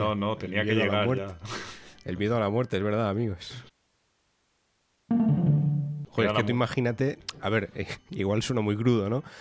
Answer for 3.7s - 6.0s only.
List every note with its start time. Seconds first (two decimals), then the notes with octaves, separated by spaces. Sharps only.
5.11 A#3
5.20 A3
5.28 D3
5.37 F3
5.46 D3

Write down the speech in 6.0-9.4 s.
Joder, es que tú imagínate, a ver, eh, igual suena muy crudo, ¿no?